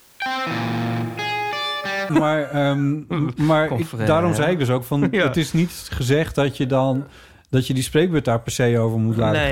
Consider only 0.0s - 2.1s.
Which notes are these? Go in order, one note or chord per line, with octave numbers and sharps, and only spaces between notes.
C4 G5
A#2 E3
G#4
D5
G3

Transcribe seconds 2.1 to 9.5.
maar ehm, maar ik, daarom zei ik dus ook van... Ja. het is niet gezegd dat je dan... dat je die spreekbeurt daar per se over moet laten Nee.